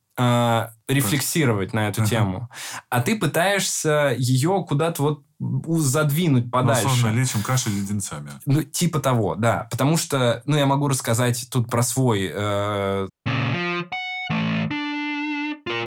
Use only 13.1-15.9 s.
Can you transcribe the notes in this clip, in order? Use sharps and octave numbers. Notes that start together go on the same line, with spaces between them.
A#2 C#3
F3
F#5
E3 A3
D4
F4 A#4